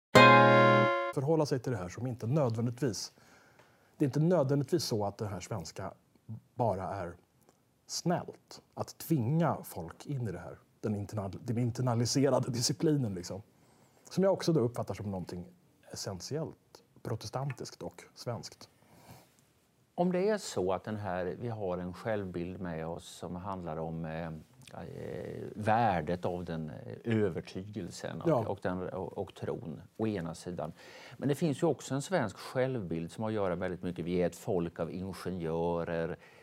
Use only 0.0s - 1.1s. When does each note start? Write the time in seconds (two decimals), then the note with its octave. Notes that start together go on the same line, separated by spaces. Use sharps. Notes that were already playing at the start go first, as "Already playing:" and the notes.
0.15 B2 G#3 D#4 F4 C5 C#5 G#5 C6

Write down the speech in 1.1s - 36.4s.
förhålla sig till det här som inte nödvändigtvis... Det är inte nödvändigtvis så att det här svenska bara är snällt. Att tvinga folk in i det här, den, internal, den internaliserade disciplinen. Liksom. Som jag också då uppfattar som någonting essentiellt protestantiskt och svenskt. Om det är så att den här, vi har en självbild med oss som handlar om eh, eh värdet av den eh, övertygelsen och, ja. och, den, och, och, tron, å ena sidan. Men det finns ju också en svensk självbild som har att göra väldigt mycket. Vi är ett folk av ingenjörer,